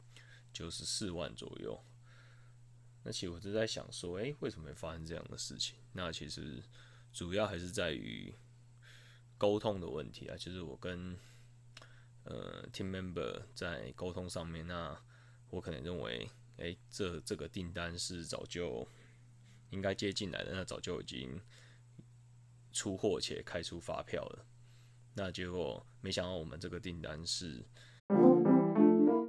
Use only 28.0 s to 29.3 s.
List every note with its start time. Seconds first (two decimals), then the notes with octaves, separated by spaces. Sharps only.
28.10 G3
28.14 D3 F3 A#3
28.23 C4
28.32 A#3
28.45 E3 G3 C4
28.75 F3 A3 D4
28.96 D4
29.07 A#3 E4